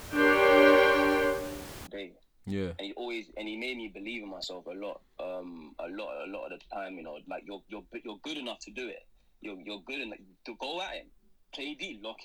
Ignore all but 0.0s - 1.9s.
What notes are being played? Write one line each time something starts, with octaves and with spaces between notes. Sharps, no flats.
D4 G4 A#4 C#5 G5 C6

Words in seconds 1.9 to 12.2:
day. Yeah. And he always and he made me believe in myself a lot, um, a lot, a lot of the time. You know, like you're you're you're good enough to do it. You're you're good enough to go at him, play D, lock